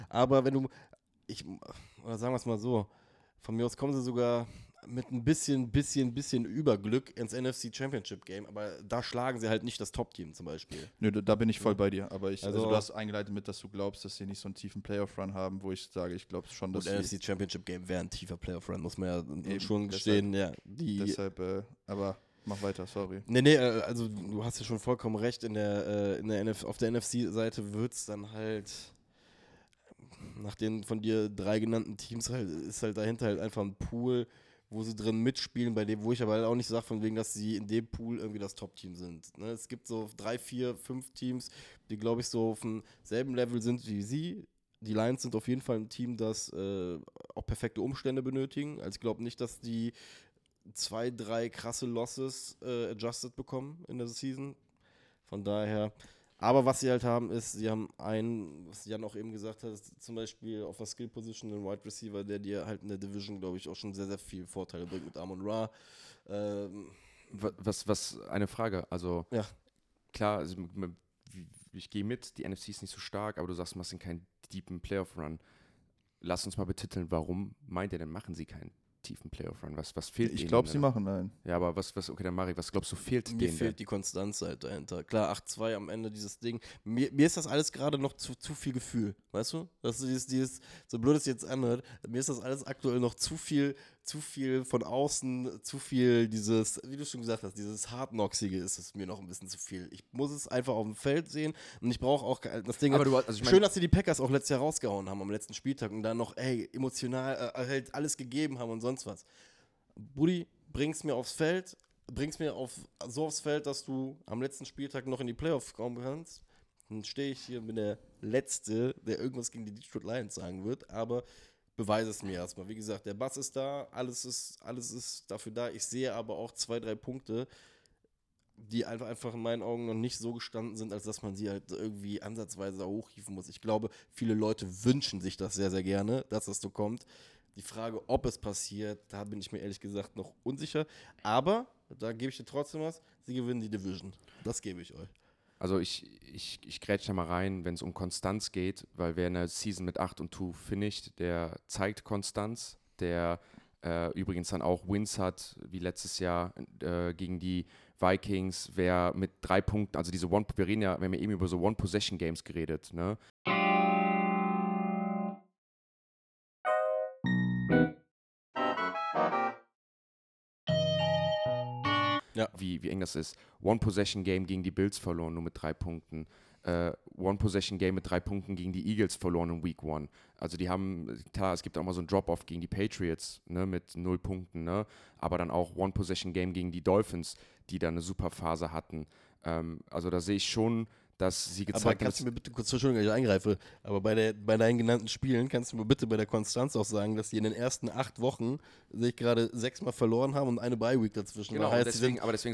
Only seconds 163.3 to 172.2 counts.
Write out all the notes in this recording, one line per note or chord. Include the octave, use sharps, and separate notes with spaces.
F#3 G#3 D4 F4 G4
C5 D#5 F#5
B1 A#6
E2 C3 D#3 B3 F#5
G2 B2 C4 E5 A#5 G6
F#2 A3 E5 B5 C#6 F#6
E5 G#5
E2 D#3 F#3 A#3 B3 D#4
A#2 C4 G4 A#4 G5
G2 C#3 E3 D#5
G#5 A5 F7
B2
G#2 B2 D4 C#6 A#6 C#7